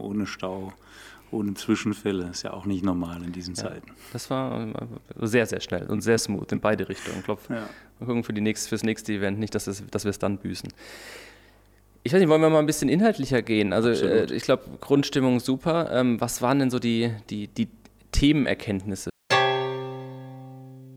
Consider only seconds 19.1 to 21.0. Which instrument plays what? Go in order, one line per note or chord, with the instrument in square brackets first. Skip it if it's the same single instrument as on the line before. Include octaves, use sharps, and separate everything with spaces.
[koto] C3 G4 C#5 A5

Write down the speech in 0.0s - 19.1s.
ohne Stau ohne Zwischenfälle. Ist ja auch nicht normal in diesen ja, Zeiten. Das war äh, sehr, sehr schnell und sehr smooth in beide Richtungen. Ich glaube, ja. wir gucken für die nächste, fürs nächste Event nicht, dass, es, dass wir es dann büßen. Ich weiß nicht, wollen wir mal ein bisschen inhaltlicher gehen? Also äh, ich glaube, Grundstimmung super. Ähm, was waren denn so die, die, die Themenerkenntnisse